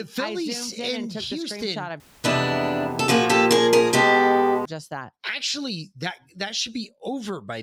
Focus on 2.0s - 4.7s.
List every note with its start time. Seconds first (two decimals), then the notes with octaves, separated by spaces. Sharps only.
2.24 F2 C3 E3 G#3 B3 D4 E4
2.99 A4
3.08 A#2 F3 A#3 F#4 G#4
3.29 G4 A4
3.51 G#4 A#4
3.73 G#4 A#4
3.93 B2 G#3 B3 G4 A4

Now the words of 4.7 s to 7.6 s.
just that. Actually, that that should be over by